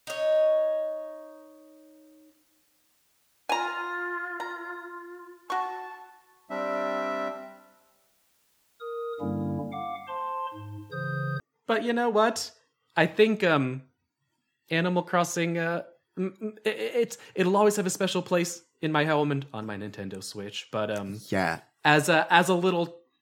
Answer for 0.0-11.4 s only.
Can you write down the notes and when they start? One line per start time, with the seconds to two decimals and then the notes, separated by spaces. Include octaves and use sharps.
0.07 D#4 C#5
3.49 F4 G#5 A#5
4.40 A#5
5.50 F#4 A5 C#6
6.50 G3 C4 D4 E5
8.80 A#4 D#6
9.20 G2 D3 G3 A#3 C#4 E4
9.72 F5 F#5 D6
10.07 C5 A5 C6
10.54 G#2
10.92 C#3 E3 C5 D#6 G6